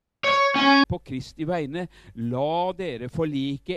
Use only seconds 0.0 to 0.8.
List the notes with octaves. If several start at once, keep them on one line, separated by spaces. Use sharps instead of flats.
C#5
C#4